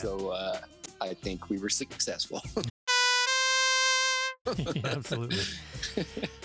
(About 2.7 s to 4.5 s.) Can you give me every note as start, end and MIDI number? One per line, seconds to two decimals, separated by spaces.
2.88 3.23 71
3.27 4.30 72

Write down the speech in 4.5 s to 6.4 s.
yeah, absolutely.